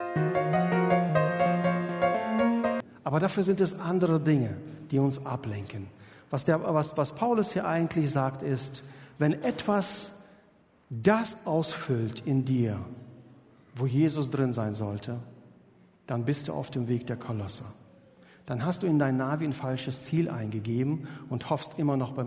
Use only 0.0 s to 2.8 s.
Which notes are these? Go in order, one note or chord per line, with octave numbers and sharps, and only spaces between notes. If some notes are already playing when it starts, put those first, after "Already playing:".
Already playing: F4 C5 D#5
D#3 F#4
F3
D#3 C#5 F5
F3 D#5 F#5
F3 F#4 A#4
F3 C#5 F5
D#3
C5 D#5
F3
C#5 F5
F3
F3 C#5 F5
F3
C#5 F5
A3
A#3 A#4 C#5
A#3 C5 D#5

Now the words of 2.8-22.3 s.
Aber dafür sind es andere Dinge, die uns ablenken. Was, der, was, was Paulus hier eigentlich sagt, ist, wenn etwas das ausfüllt in dir, wo Jesus drin sein sollte, dann bist du auf dem Weg der Kolosse dann hast du in dein Navi ein falsches Ziel eingegeben und hoffst immer noch beim